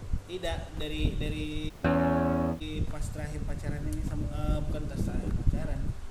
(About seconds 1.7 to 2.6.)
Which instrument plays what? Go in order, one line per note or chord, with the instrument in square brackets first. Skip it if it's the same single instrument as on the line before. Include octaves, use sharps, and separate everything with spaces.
[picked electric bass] E2 [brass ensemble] C#4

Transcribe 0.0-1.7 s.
tidak dari dari